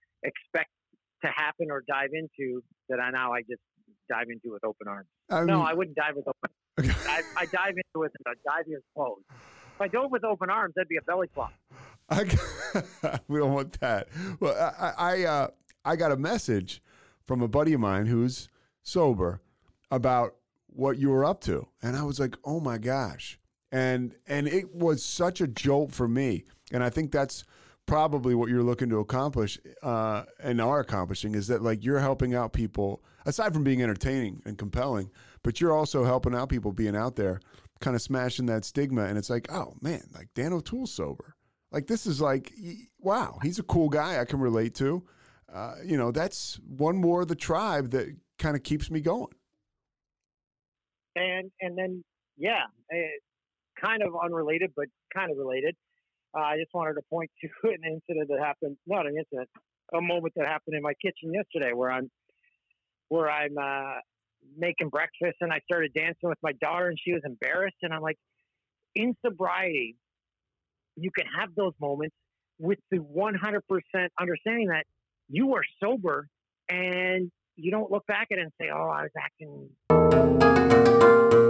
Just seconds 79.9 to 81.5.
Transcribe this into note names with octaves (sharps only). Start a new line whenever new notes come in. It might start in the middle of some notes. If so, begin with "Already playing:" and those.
Already playing: E2 D#3 A4
C3
A#3 G#4
F#4
A#2 F#4
G4
A#2 F4
A#2